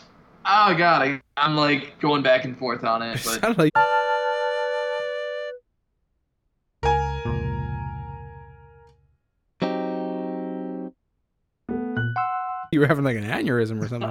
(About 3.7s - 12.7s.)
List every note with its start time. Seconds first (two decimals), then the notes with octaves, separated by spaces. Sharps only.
3.75 B4 D5 A5 F6
6.83 C#2 A#4 G#5
7.25 F1 C#2 A#2
9.62 F#3 C4 D#4 G4
11.69 A3 B3
11.97 A#2 F#6
12.16 F#5 C6 E6